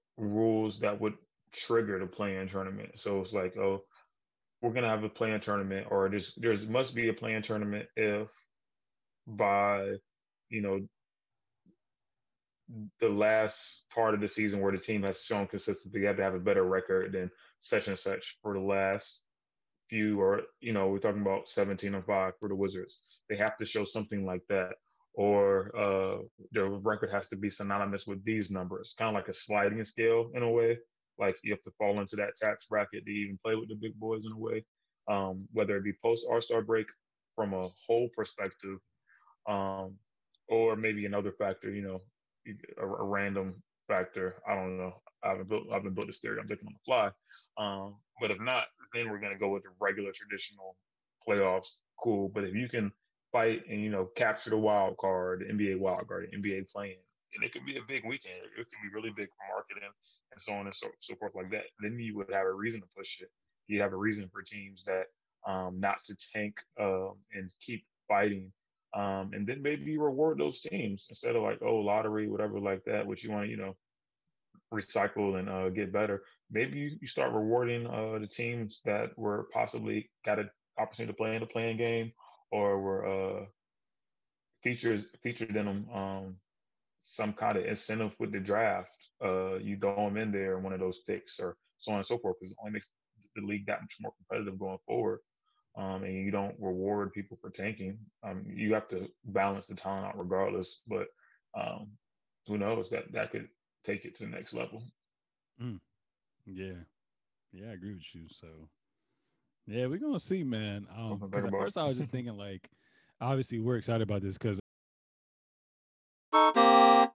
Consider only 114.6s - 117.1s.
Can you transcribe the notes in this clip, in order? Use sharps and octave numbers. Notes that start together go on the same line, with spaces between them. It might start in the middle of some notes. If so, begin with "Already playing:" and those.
D#4 A4 C#6
A#3 C4 G4